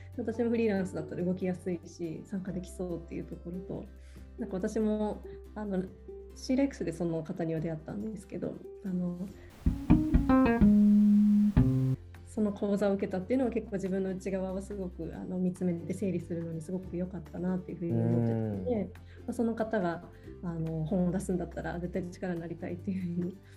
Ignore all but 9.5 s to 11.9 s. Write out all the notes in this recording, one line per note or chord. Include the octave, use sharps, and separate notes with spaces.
C#4
D#4
C#4
C4
A#3
G#3
C3